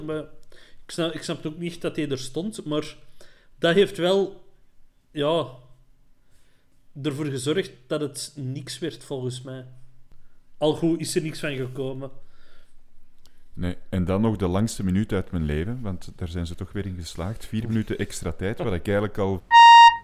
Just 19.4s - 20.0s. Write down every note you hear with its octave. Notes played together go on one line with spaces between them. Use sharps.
A#5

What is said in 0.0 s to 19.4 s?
maar ik snap, ik snap ook niet dat hij er stond. Maar dat heeft wel ja, ervoor gezorgd dat het niks werd, volgens mij. Al goed is er niks van gekomen. Nee, en dan nog de langste minuut uit mijn leven, want daar zijn ze toch weer in geslaagd. Vier minuten extra tijd, wat ik eigenlijk al